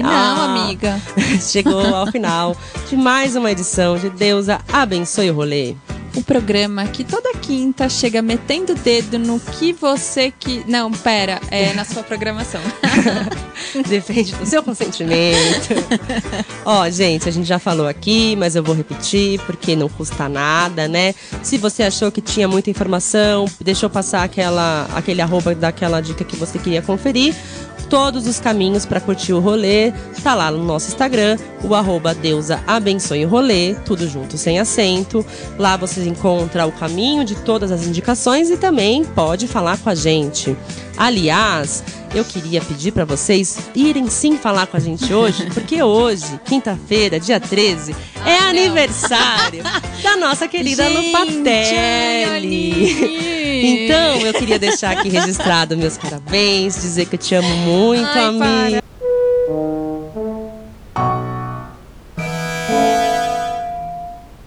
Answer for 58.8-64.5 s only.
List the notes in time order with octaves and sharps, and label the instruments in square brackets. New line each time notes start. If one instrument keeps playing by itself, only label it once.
[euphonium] B4
D#3
A3
[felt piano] B1 F#5 C#6
[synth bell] E3 D7 [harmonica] B3 E4
[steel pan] A3 C#4 [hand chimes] F5 F#5 B5